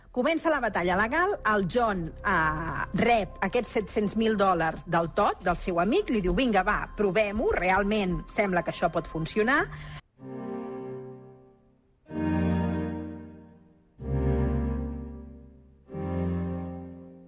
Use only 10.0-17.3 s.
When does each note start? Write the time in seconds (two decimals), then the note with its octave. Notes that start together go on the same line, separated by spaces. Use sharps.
10.21 C3 G3 A#3
12.10 F2 D#3 G3 A#3 D#4
13.99 C#2 C3 G3 A#3
15.89 F2 D#3 G3 C4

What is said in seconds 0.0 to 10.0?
Comença la batalla legal, el John eh, rep aquests 700.000 dòlars del tot, del seu amic, li diu, vinga, va, provem-ho, realment sembla que això pot funcionar,